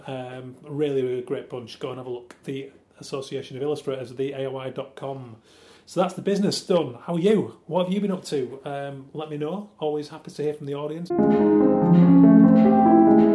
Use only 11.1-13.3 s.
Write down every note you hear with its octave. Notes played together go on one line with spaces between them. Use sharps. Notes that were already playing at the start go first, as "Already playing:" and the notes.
Already playing: F4
G#3
D#4
C4
F3
C#4
A3
C4
G4
E4
G#3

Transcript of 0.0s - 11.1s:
Um, really, really great bunch. Go and have a look. The Association of Illustrators, the AOI.com. So that's the business done. How are you? What have you been up to? Um, let me know. Always happy to hear from the audience.